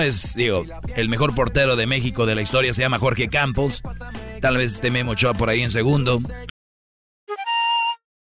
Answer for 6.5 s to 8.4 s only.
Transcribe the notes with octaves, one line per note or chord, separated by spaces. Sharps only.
G#4
G5
A#5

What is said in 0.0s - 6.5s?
es, digo, el mejor portero de México de la historia, se llama Jorge Campos. Tal vez esté Memo Ochoa por ahí en segundo,